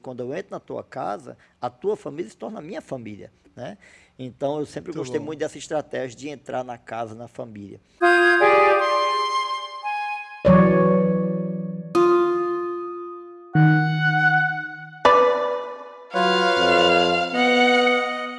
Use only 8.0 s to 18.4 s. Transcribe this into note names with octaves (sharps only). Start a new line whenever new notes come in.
F4 D#6 G6 G#6
G4 G#4 D5
C6
G#5
E3 F#3 C#5 D5
F4 D#6
D#3 F#5
B4 D5
F#3 F4 B4 C#5 F5
F2
B3 D#5 F#5